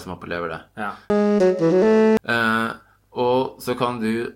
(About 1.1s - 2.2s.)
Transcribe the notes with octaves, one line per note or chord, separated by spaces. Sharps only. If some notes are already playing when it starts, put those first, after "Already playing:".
Already playing: G#3
F#3
E3
F#3
A3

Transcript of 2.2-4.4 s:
Eh, og så kan du